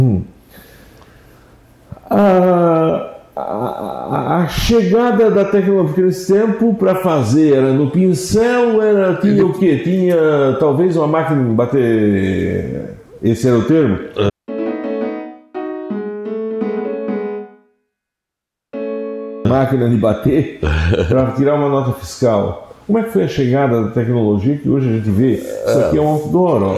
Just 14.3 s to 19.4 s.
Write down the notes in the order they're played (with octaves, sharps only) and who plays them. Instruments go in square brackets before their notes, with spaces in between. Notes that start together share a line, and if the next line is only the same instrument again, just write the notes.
[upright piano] A3 C#4
E4
B3 D#4
A3 C#4
B3 D#4
D#4 F#4
G#3
A3
A3
G#3 B3
A3
B3
A3 C#4
G#3 B3
A3 C#4